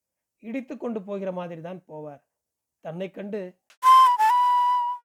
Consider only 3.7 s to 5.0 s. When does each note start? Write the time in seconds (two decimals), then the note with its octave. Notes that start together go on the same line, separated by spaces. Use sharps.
3.84 C6
4.07 B5
4.18 A5
4.30 B5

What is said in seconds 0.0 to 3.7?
இடித்து கொண்டு போகிற மாதிரி தான் போவார். தன்னை கண்டு